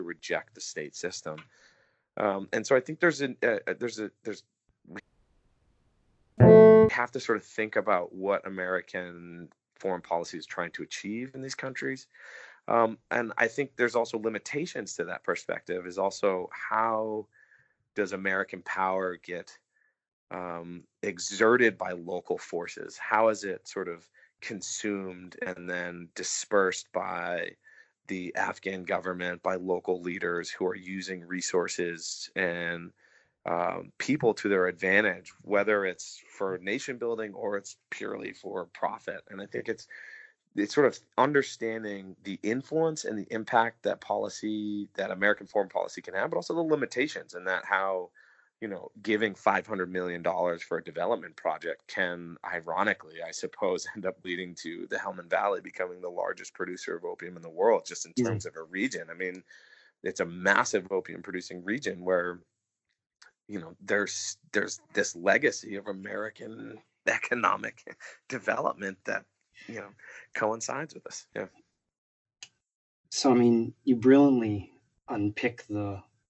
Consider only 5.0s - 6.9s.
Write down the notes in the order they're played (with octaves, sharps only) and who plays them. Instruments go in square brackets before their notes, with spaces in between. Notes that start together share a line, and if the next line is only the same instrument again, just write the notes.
[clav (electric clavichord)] B2 F3 [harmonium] A3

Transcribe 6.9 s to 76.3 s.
have to sort of think about what American foreign policy is trying to achieve in these countries. Um, and I think there's also limitations to that perspective. Is also how does American power get um, exerted by local forces? How is it sort of consumed and then dispersed by the Afghan government, by local leaders who are using resources and um, people to their advantage, whether it's for nation building or it's purely for profit. And I think it's it's sort of understanding the influence and the impact that policy that American foreign policy can have, but also the limitations and that how you know, giving $500 million for a development project can, ironically, I suppose, end up leading to the Helmand Valley becoming the largest producer of opium in the world, just in terms of a region. I mean, it's a massive opium producing region where, you know, there's there's this legacy of American economic development that, you know, coincides with this. Yeah. So, I mean, you brilliantly unpick the